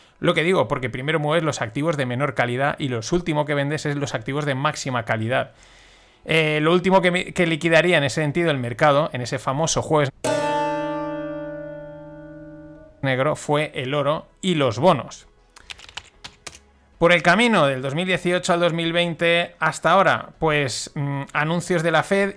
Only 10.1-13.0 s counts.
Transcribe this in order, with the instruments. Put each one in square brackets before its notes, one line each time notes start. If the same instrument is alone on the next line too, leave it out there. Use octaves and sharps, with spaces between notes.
[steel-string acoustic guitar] D#3 D4